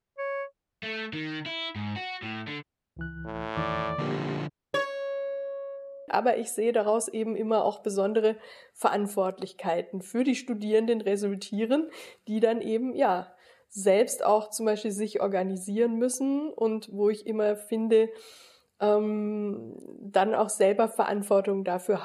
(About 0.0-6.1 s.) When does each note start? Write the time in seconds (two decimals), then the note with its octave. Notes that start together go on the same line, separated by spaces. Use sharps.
0.18 C#5
0.83 A3
1.13 D#3
1.46 E4
1.75 G#2
1.96 F#4
2.22 A2
2.47 D3
2.97 C#2 E3 F#6
3.25 A2
3.56 E2 D#3 E3 D5
3.99 A1 D3 F3 A#3 G4
4.74 C#5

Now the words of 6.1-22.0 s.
aber ich sehe daraus eben immer auch besondere Verantwortlichkeiten für die Studierenden resultieren, die dann eben ja selbst auch zum Beispiel sich organisieren müssen. Und wo ich immer finde, ähm, dann auch selber Verantwortung dafür